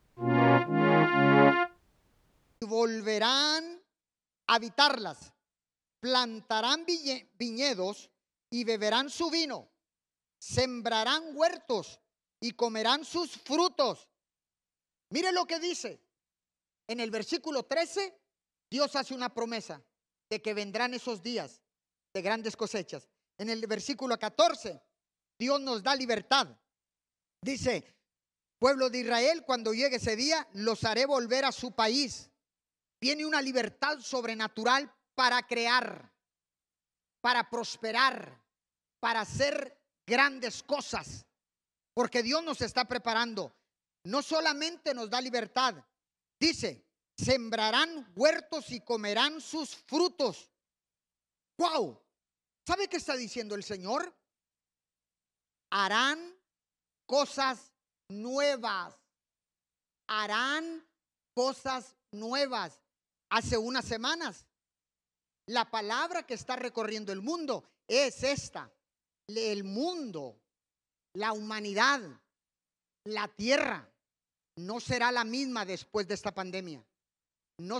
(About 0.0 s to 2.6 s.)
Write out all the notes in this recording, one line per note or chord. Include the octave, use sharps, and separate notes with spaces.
B2 A#3 C#4 F4
D#3 G#3 C#4 F4
C#3 G#3 C#4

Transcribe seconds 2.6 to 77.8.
volverán a habitarlas plantarán viñedos y beberán su vino, sembrarán huertos y comerán sus frutos. Mire lo que dice. En el versículo 13, Dios hace una promesa de que vendrán esos días de grandes cosechas. En el versículo 14, Dios nos da libertad. Dice, pueblo de Israel, cuando llegue ese día, los haré volver a su país. Tiene una libertad sobrenatural para crear, para prosperar, para hacer grandes cosas. Porque Dios nos está preparando. No solamente nos da libertad, dice, sembrarán huertos y comerán sus frutos. ¡Wow! ¿Sabe qué está diciendo el Señor? Harán cosas nuevas. Harán cosas nuevas. Hace unas semanas la palabra que está recorriendo el mundo es esta. El mundo, la humanidad, la tierra, no será la misma después de esta pandemia. No